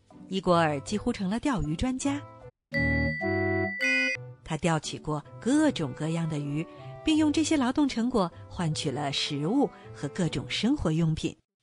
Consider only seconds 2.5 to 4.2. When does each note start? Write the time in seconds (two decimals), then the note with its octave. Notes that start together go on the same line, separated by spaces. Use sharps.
2.74 D#2 A#2 C#4 B6
3.22 G2 E4 F#4
3.81 C4 F#6 B6 C7 D#7